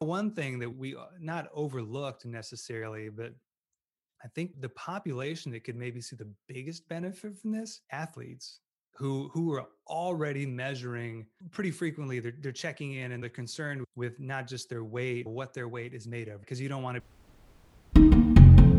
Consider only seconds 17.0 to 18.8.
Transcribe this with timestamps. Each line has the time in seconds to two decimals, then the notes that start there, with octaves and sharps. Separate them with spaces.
17.96 D#4
18.12 A#3
18.36 F1
18.58 F2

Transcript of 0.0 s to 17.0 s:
One thing that we uh, not overlooked necessarily, but I think the population that could maybe see the biggest benefit from this athletes who who are already measuring pretty frequently they're, they're checking in and they're concerned with not just their weight what their weight is made of because you don't want to